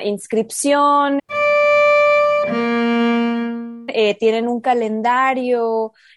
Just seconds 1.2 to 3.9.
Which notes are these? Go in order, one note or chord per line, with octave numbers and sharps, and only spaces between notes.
D5
A#3